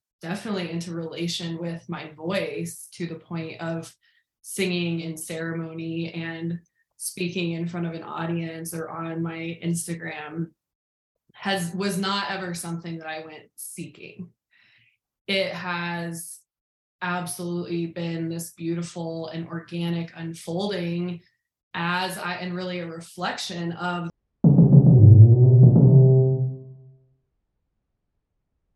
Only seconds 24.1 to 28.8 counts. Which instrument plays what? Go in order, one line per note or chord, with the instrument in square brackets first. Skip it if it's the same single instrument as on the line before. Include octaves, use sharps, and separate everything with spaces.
[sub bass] C#3
C3
C3
B2
G#2
A2
A#2
B2
C3
A#2
C#3
C3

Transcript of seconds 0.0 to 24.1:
definitely into relation with my voice to the point of singing in ceremony and speaking in front of an audience or on my Instagram has was not ever something that I went seeking. It has absolutely been this beautiful and organic unfolding as I and really a reflection of